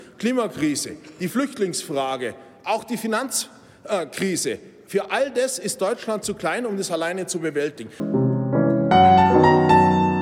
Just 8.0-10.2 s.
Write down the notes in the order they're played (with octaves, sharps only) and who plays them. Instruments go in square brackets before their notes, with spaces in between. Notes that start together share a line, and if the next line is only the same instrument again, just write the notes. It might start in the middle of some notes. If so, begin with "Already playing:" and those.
Already playing: [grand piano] E3 G#3 C#4
C3
E3 G#3 C#4
[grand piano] F#2 [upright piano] F#5
[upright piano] A5
[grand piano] D#3 F#3 B3
[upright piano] A#5
[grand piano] F#2 [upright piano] A5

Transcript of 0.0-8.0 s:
Klimakrise, die Flüchtlingsfrage, auch die Finanzkrise, für all das ist Deutschland zu klein, um das alleine zu bewältigen.